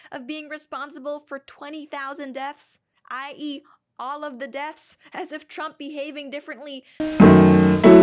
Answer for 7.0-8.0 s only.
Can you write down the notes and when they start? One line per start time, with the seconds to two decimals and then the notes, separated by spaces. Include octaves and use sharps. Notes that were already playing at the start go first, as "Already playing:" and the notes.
Already playing: D#4
7.20 F#2 D#3 A3
7.84 F#3 A3 E4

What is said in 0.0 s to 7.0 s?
of being responsible for 20,000 deaths, i.e., all of the deaths, as if Trump behaving differently